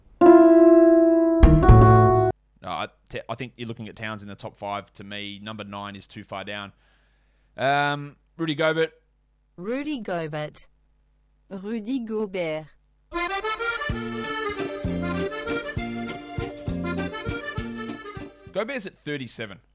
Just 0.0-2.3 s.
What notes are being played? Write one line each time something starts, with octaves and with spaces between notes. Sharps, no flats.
E4 F4
D#3
F#4
A2
F#4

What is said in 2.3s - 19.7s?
Uh, I think you're looking at Towns in the top five. To me, number nine is too far down. Um, Rudy Gobert. Rudy Gobert. Rudy Gobert. Gobert's at 37.